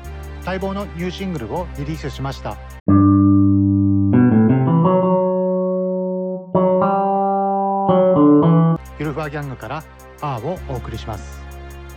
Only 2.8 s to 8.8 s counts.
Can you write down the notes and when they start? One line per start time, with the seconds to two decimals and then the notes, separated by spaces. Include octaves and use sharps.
2.88 G2
4.13 B2
4.31 A2
4.49 C3
4.67 E3
4.85 F#3
5.03 F#3
6.55 F#3
6.82 G3
7.89 F#3
8.16 D3
8.43 E3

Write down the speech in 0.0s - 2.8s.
待望のニューシングルをリリースしました